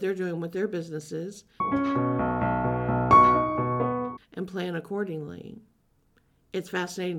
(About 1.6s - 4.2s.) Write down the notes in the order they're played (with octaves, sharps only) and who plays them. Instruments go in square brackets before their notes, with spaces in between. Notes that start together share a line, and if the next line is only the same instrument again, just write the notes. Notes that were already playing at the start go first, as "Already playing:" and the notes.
Already playing: [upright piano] C#6
[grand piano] C#4
B2
B1
B1
B2
B1
[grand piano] B2 [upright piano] C#6
[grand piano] D#4
B2
B3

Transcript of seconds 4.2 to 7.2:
and plan accordingly. It's fascinating